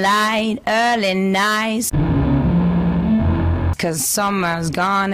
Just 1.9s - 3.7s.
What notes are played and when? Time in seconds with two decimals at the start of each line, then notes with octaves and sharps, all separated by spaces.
1.93 D#1 D3 E3
2.05 G1 D#2 A#2 C#3
2.20 C#2 C#3 B3
2.42 A1 D2 F3 A#3
3.03 A3
3.19 F1 E2 E3